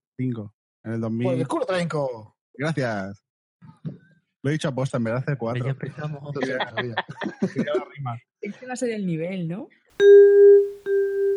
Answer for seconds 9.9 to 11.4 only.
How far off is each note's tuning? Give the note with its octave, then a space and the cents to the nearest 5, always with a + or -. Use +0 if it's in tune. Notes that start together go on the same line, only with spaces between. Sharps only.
G4 +45
G4 +15